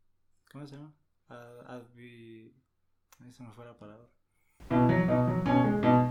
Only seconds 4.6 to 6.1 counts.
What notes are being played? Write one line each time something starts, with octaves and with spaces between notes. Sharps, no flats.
B2 E4
F#3
B2 D#4
F#3
B2 C#4
G#3
B2 D#4